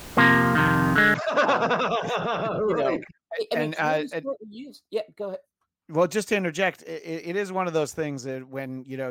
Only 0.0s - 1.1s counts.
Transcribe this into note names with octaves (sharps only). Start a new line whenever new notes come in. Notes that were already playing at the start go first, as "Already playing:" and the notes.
F2 C3 F3 A#3
F2 C3 D#3
D3 G#3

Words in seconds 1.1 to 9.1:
Um, you know, and uh, used. yeah, go ahead. Well, just to interject, it, it is one of those things that when you know